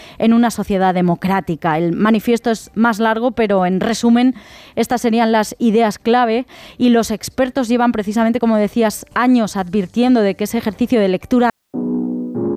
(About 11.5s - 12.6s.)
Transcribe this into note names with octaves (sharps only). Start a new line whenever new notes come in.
F#3 B3 D#4 G#4 B4
A#2 G#3 C#4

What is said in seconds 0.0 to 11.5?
en una sociedad democrática. El manifiesto es más largo, pero en resumen, estas serían las ideas clave y los expertos llevan precisamente, como decías, años advirtiendo de que ese ejercicio de lectura